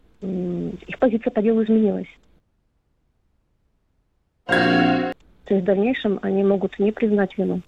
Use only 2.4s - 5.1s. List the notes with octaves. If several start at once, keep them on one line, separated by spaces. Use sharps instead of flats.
A#1 C4 F#4 C5 F5 G#6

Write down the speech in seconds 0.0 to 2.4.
э, их позиция по делу изменилась.